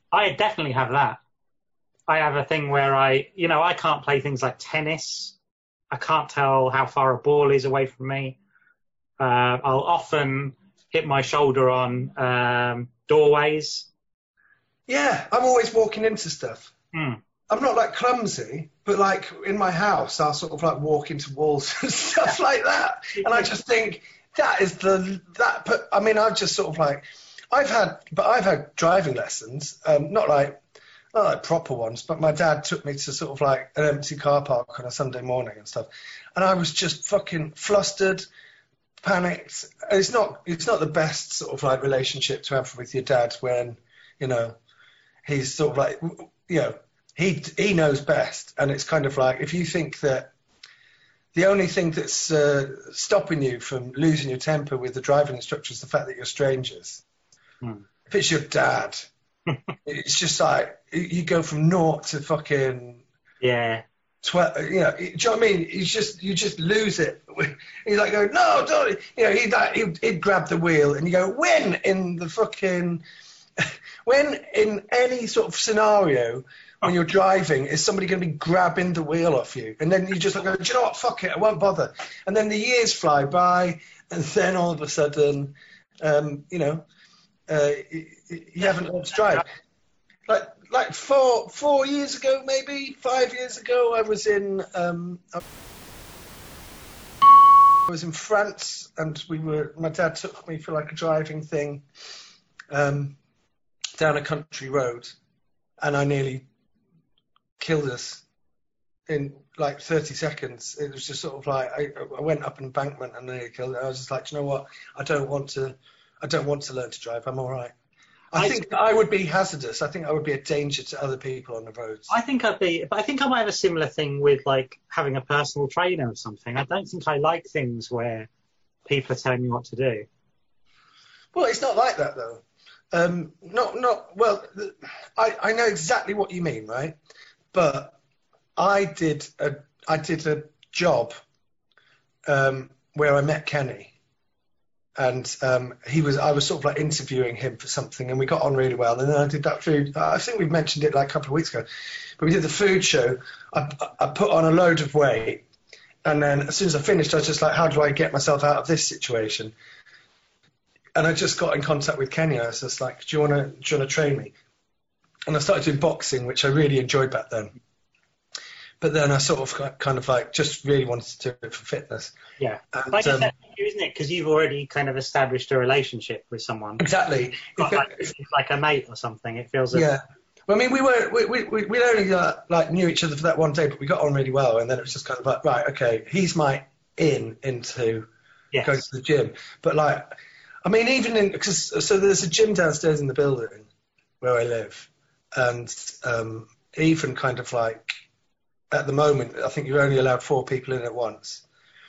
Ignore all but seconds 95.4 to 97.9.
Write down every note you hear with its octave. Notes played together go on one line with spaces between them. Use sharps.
C#6